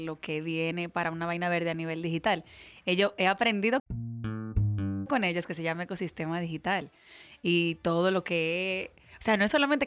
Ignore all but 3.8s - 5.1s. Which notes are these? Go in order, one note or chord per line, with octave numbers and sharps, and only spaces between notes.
A#2
A2
G#2
G2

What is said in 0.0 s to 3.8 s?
lo que viene para una vaina verde a nivel digital. Ellos, he aprendido